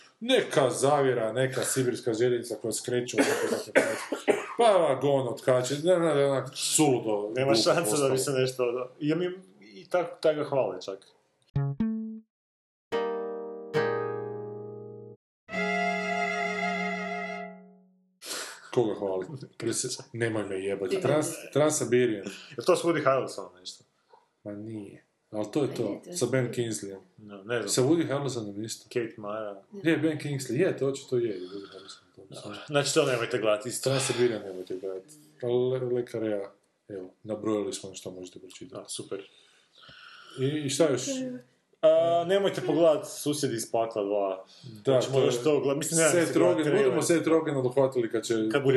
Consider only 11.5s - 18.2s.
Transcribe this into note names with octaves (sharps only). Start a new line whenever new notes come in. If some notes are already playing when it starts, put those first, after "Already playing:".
C#3
A3
G3 A#3 D#4
A#2 G#3 A#3 D#4 G4 G#4
F#3 G#4 E5 F5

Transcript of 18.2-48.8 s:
Koga hvali? Prese- Nemoj me jebati. Trans, Transsibirian. Je to s Woody Harrelsonom nešto? Ma nije. Ali to je to, sa Ben Kingsleyem. No, ne Sa znam. Woody Harrelsonom isto. Kate Mara. Je, Ben Kingsley, je, to očito je. Woody Harrelson, to mislim. Znači to nemojte gledati isto. Transsibirian nemojte gledati. Ali Le- Lekarea, evo, nabrojali smo što možete pročitati. Da, super. I, I šta još? A, nemojte pogledati Susjedi iz pakla 2. Da, Hoćemo još to gledati. Mislim, ne da Seth se gledati Rogen, budemo Seth Rogena dohvatili kad će Kad bude